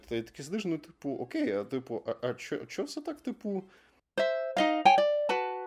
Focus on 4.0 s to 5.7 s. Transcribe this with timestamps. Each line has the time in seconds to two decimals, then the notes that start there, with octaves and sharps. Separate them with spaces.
4.18 C5 E5
4.57 D#4 D#5 F5
4.85 C#5 G5 G#5
4.98 D5
5.29 F#4 B4 A5